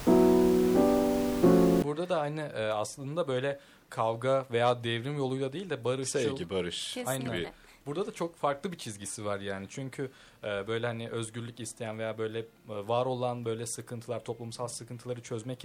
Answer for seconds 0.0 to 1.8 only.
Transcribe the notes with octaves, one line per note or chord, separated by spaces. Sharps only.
F#3 B3 E4
B3 D4 G4
F3 A3 C#4 F#4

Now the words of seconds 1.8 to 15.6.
burada da aynı e, aslında böyle kavga veya devrim yoluyla değil de barışçıl. Sevgi, barış. Kesinlikle. Aynı bir. Burada da çok farklı bir çizgisi var yani. Çünkü e, böyle hani özgürlük isteyen veya böyle e, var olan böyle sıkıntılar, toplumsal sıkıntıları çözmek